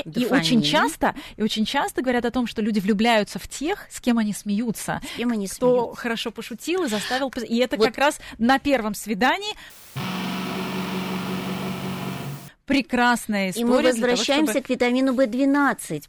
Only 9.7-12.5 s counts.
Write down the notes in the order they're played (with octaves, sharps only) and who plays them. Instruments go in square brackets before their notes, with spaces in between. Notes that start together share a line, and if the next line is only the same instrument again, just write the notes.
[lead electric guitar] C#2 F#3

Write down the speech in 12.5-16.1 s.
прекрасная история. И мы возвращаемся того, чтобы... к витамину В12.